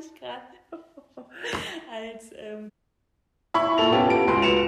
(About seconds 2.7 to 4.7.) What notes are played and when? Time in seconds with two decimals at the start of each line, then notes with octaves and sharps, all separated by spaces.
3.54 E4 B5 C#6
3.78 A#2 A4 F7
3.92 B3 C#4 F4 G4 A4
4.10 D7
4.27 C#2 F#4 B4 C6
4.42 C#7 E7 F7